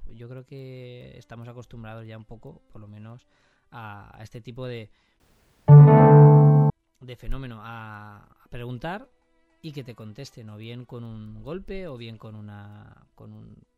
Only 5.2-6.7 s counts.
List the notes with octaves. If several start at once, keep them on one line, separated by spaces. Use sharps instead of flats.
D3
B3
A3
C4